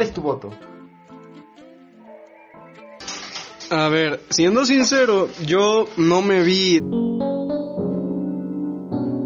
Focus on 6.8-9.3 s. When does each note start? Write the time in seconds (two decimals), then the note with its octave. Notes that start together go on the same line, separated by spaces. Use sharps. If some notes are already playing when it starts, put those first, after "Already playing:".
Already playing: F#2 C#3 E3
6.92 A#3
7.20 C#4
7.49 D4
7.77 F#2 C#3 F3 G#3 C4
8.91 B2 G#3 C#4 D4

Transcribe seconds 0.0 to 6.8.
es tu voto? A ver, siendo sincero, yo no me vi